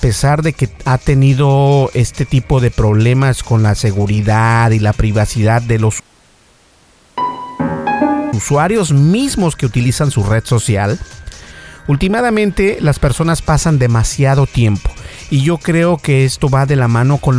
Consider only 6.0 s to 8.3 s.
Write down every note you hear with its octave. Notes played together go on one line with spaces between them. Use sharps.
B5
D#2
G#5
D4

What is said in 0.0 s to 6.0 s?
pesar de que ha tenido este tipo de problemas con la seguridad y la privacidad de los